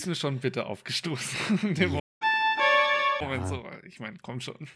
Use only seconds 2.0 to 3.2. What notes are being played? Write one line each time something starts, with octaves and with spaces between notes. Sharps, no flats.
A5
C#5 D5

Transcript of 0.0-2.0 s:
Ist mir schon bitte aufgestoßen in dem ja.